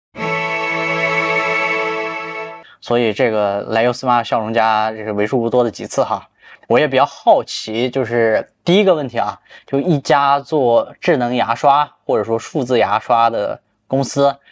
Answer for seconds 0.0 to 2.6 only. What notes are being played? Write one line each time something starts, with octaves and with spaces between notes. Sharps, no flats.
E3 E4 A4 C#5 E5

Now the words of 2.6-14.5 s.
所以这个来优斯玛笑容家这是为数不多的几次哈。我也比较好奇，就是第一个问题啊，就一家做智能牙刷或者说数字牙刷的公司，